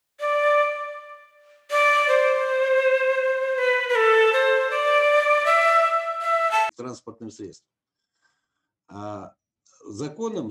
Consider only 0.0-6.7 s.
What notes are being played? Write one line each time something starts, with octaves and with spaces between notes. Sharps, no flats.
D5
D5
C5
B4
B4
A4
C5
D5
E5
E5
A5